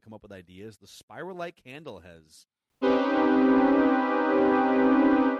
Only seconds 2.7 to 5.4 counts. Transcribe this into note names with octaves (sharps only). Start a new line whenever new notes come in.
C4 C#4 D#4 G4 B4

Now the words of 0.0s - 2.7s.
come up with ideas. The Spiral Light candle has